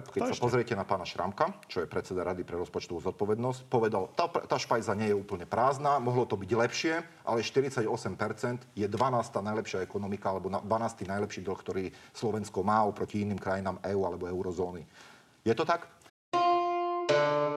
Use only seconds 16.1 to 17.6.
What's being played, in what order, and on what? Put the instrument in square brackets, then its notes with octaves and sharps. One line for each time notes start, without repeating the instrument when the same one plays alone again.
[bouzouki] F4
D3